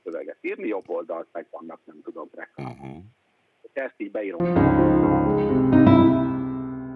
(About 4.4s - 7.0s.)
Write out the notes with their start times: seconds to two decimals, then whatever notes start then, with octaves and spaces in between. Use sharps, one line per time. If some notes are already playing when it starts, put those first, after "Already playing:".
Already playing: F3
4.56 C#2 D#4
4.79 F3
5.03 C#2
5.26 G#3
5.49 C3
5.72 C3 D#4
5.87 E4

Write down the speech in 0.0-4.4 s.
szöveget írni, jobb oldalt meg vannak, nem tudom, reklám. Uh-huh. Ha ezt így beírom